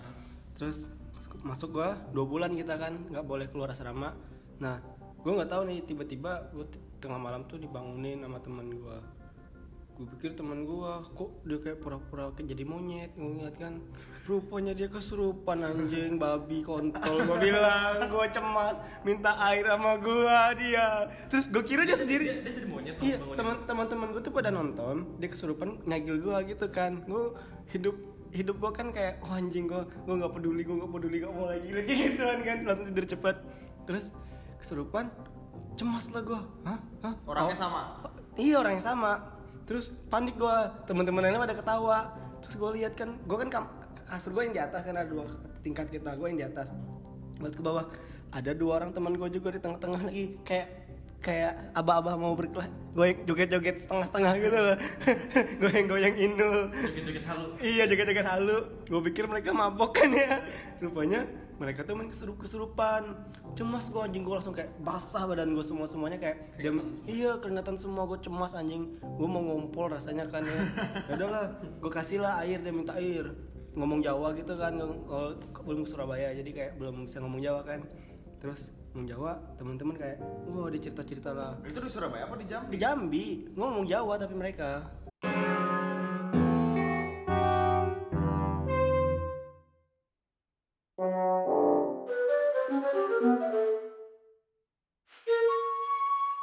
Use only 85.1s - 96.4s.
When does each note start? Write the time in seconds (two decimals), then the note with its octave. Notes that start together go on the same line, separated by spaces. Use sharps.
85.23 F2 D3 F#3 G#3 C#4 D#4 C5
86.33 E2 G2 A3
86.76 F#4 G4
87.28 F#2 D#4 F#4 G4
88.12 E2 G2 D3 E3
88.67 C5
90.99 F#3
91.46 F2 C3 D#3 G3 D4
92.08 B4
92.28 D5
92.54 C5
92.70 C#4
92.82 C#5
92.94 G4
93.10 A#4
93.22 B3
93.40 E5
93.52 A4
95.28 A#4
95.49 C#6